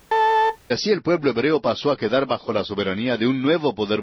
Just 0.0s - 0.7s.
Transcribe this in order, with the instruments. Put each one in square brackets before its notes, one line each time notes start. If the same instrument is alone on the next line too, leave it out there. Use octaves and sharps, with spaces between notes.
[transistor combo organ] A4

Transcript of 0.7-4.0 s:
así el pueblo hebreo pasó a quedar bajo la soberanía de un nuevo poder